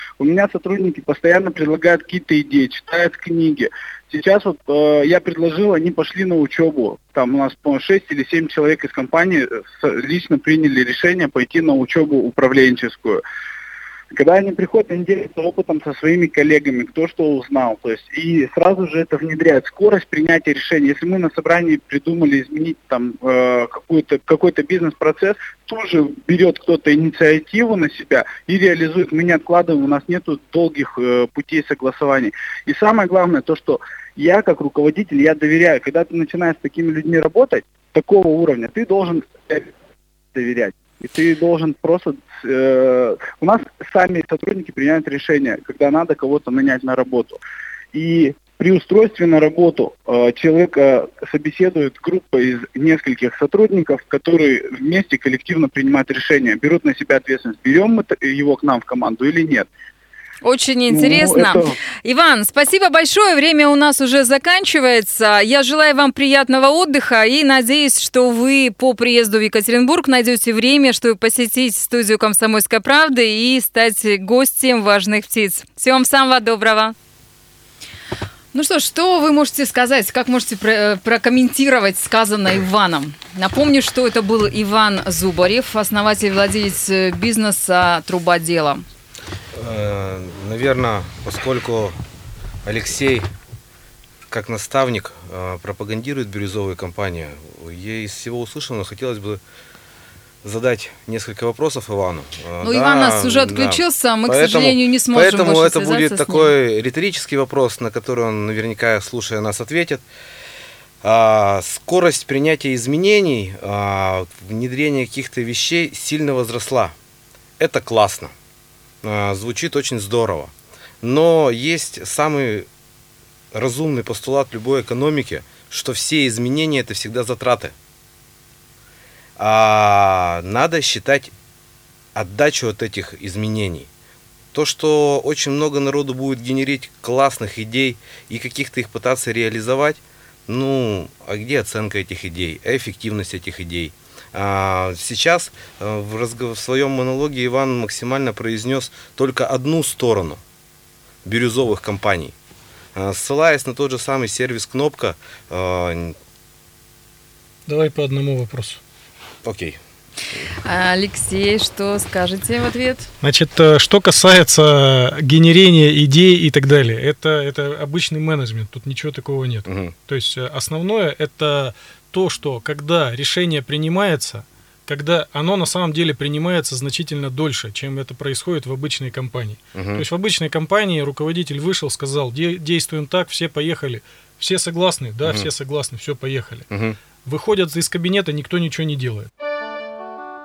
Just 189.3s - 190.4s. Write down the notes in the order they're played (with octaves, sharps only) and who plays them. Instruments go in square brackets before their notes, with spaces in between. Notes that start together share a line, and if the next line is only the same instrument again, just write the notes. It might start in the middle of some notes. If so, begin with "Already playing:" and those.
[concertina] D4 [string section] D5
[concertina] A3
A3
F#4
D4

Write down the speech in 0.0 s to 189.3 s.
У меня сотрудники постоянно предлагают какие-то идеи, читают книги. Сейчас вот э, я предложил, они пошли на учебу. Там у нас, по 6 или 7 человек из компании э, лично приняли решение пойти на учебу управленческую. Когда они приходят, они делятся опытом со своими коллегами, кто что узнал. То есть, и сразу же это внедряет скорость принятия решений. Если мы на собрании придумали изменить там э, какой-то бизнес-процесс, тоже берет кто-то инициативу на себя и реализует. Мы не откладываем, у нас нет долгих э, путей согласований. И самое главное, то, что я как руководитель, я доверяю. Когда ты начинаешь с такими людьми работать, такого уровня, ты должен доверять. И ты должен просто... Э, у нас сами сотрудники принимают решение, когда надо кого-то нанять на работу. И при устройстве на работу э, человека собеседует группа из нескольких сотрудников, которые вместе коллективно принимают решение, берут на себя ответственность, берем мы его к нам в команду или нет. Очень ну, интересно. Ну, это... Иван, спасибо большое. Время у нас уже заканчивается. Я желаю вам приятного отдыха и надеюсь, что вы по приезду в Екатеринбург найдете время, чтобы посетить студию «Комсомольской правды» и стать гостем «Важных птиц». Всего вам самого доброго. Ну что, что вы можете сказать, как можете про- прокомментировать сказанное Иваном? Напомню, что это был Иван Зубарев, основатель владелец бизнеса «Трубодела». Э, Наверное, поскольку Алексей как наставник э, пропагандирует бирюзовую компанию, ей из всего услышанного хотелось бы задать несколько вопросов Ивану. Э, ну, да, Иван нас уже отключился, да. мы, поэтому, к сожалению, не сможем Поэтому это будет такой риторический вопрос, на который он наверняка, слушая нас, ответит. А, скорость принятия изменений, а, внедрения каких-то вещей сильно возросла. Это классно. А, звучит очень здорово. Но есть самый разумный постулат любой экономики, что все изменения это всегда затраты. А надо считать отдачу от этих изменений. То, что очень много народу будет генерить классных идей и каких-то их пытаться реализовать, ну, а где оценка этих идей, эффективность этих идей? А сейчас э, в, разгов... в своем монологе Иван максимально произнес только одну сторону бирюзовых компаний. А, ссылаясь на тот же самый сервис Кнопка. э, Давай по одному вопросу. Окей. А, Алексей, что скажете в ответ? Значит, э, что касается генерения идей и так далее, это, это обычный менеджмент, тут ничего такого нет. Мгм. То есть э, основное это то, что когда решение принимается, когда оно на самом деле принимается значительно дольше, чем это происходит в обычной компании. Мгм. То есть в обычной компании руководитель вышел, сказал, «Де- действуем так, все поехали. Все согласны? Да, Мгм. все согласны, все, поехали. Мгм. Выходят из кабинета, никто ничего не делает.